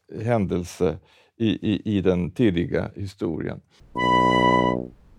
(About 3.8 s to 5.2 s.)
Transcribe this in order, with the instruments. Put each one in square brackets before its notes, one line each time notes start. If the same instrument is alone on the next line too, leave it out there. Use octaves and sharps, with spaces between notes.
[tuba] B1 [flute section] B5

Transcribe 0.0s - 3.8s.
händelse i, i, i den tidiga historien.